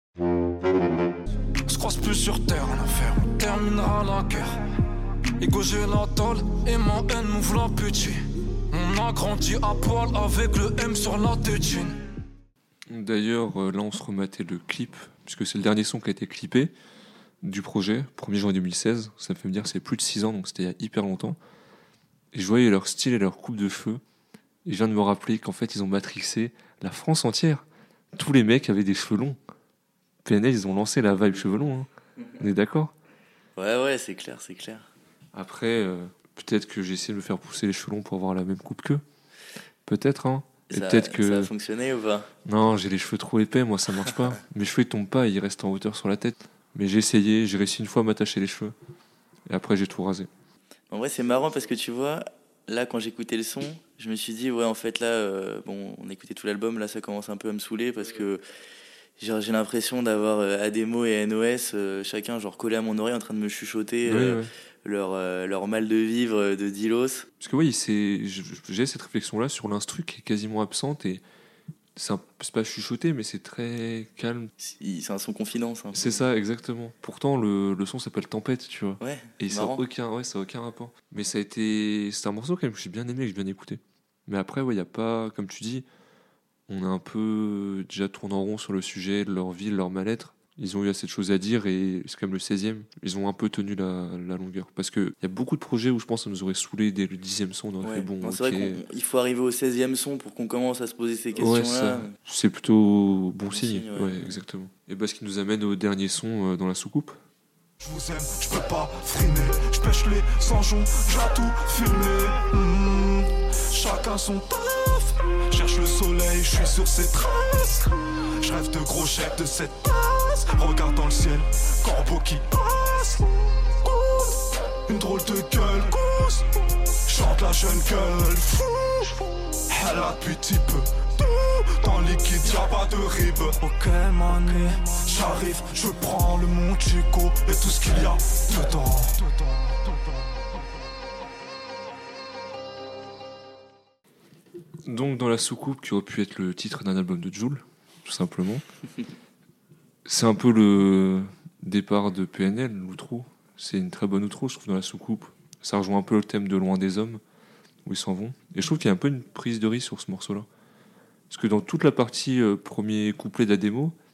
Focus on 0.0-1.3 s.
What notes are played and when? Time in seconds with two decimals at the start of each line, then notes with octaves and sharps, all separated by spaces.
0.18 F2
0.63 F#2
0.73 F#2
0.78 F2
0.87 E2
0.97 F2